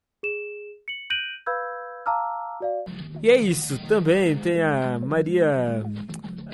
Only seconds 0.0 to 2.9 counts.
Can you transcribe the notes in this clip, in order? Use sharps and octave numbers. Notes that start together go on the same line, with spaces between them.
G#4 E7
C#7 F#7
F#6 G6 A#6 D7 D#7 F#7
B4 F5 B5 E6 G6 G#6
F5 A5 A#5 D6 E6 F6
F#4 D5 F5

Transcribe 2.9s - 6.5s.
E é isso, também tem a Maria.